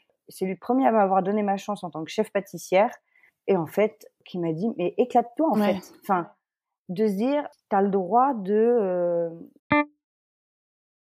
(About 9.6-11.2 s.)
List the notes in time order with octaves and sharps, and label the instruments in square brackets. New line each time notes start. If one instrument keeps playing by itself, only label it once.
[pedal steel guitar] D4